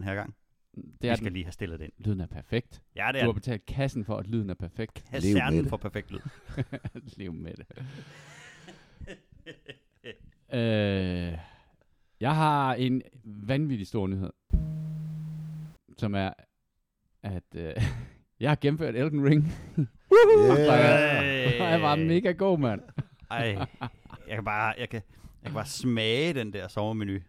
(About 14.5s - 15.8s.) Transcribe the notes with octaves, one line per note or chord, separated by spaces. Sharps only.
D#3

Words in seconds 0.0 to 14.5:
her gang. Det Vi er skal den. lige have stillet det ind. Lyden er perfekt. Ja, det Du har er betalt kassen for, at lyden er perfekt. Lev med kasernen det. for perfekt lyd. Lev med det. øh, jeg har en vanvittig stor nyhed,